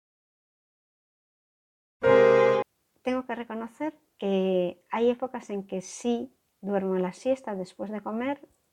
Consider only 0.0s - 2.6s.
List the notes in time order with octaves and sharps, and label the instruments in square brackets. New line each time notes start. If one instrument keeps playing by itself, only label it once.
[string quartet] C3 G#3 [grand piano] A#4 [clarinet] C5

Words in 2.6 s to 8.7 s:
tengo que reconocer que hay épocas en que sí duermo la siesta después de comer